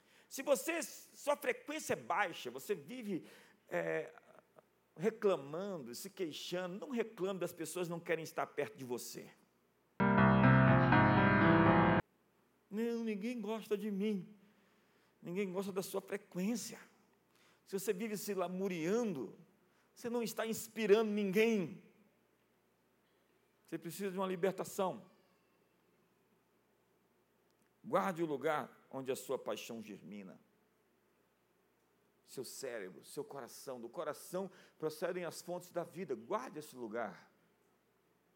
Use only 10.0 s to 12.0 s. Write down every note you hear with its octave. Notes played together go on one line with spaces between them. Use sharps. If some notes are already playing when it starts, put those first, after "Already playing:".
Already playing: C2 C3 G3 A#3
C2
C3
A#1
G#2
G3
E3
A#1